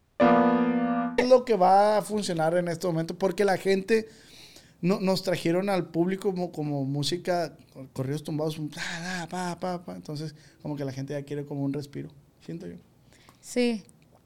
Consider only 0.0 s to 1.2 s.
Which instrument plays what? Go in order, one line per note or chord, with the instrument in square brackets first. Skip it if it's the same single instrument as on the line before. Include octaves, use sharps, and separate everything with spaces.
[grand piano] F3 A#3 B3 D5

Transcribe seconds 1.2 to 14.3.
es lo que va a funcionar en este momento, porque la gente no- nos trajeron al público como, como música, corridos tumbados, un pa, pa, pa, pa. entonces como que la gente ya quiere como un respiro, siento yo. sí.